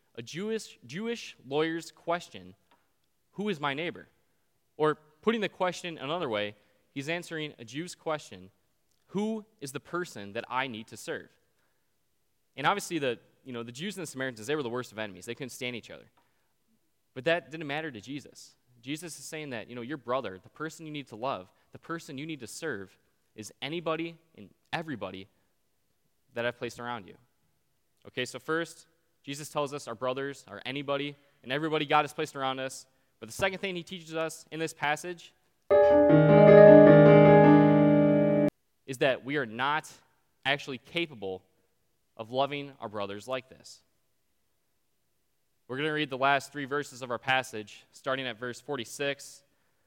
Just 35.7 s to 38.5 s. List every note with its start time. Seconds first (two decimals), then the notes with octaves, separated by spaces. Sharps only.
35.71 G#4 D5
35.90 D4
36.09 D#3
36.29 G#3 D5
36.38 D#5
36.47 G#4 D5
36.57 D#5
36.66 D4 D5
36.86 D#3 D5
37.06 G#3
37.25 G#4
37.44 D4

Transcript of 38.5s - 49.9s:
is that we are not actually capable of loving our brothers like this. We're going to read the last three verses of our passage, starting at verse 46.